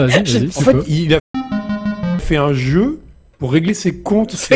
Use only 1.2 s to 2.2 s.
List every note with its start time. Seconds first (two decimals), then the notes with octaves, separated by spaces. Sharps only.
1.34 C4
1.52 G#3
1.69 G#3
1.85 G#3
2.03 F3